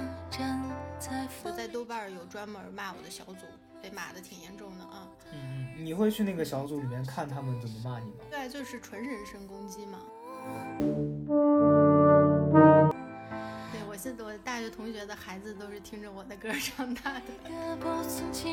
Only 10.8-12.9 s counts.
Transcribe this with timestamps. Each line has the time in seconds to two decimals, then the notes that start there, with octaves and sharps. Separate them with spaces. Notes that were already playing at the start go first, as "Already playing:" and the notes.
Already playing: D2 D3
11.28 D4
11.59 F#2 D3 A3
12.53 D#3 D#4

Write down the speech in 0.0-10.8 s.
我在豆瓣有专门骂我的小组，被骂的挺严重的啊。嗯嗯，你会去那个小组里面看他们怎么骂你吗？对，就是纯人身攻击嘛。